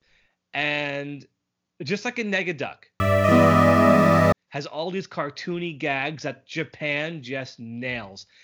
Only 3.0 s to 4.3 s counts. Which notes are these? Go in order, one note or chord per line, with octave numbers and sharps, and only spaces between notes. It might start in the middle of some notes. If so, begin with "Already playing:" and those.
Already playing: G2 D5 E5
D#5
E3 G#3 B3 D5 E5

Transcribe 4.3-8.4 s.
has all these cartoony gags that Japan just nails.